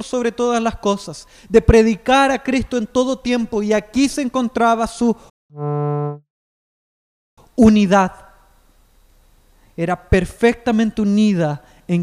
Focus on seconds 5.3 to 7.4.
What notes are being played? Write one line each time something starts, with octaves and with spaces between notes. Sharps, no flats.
D3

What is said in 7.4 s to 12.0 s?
unidad. Era perfectamente unida en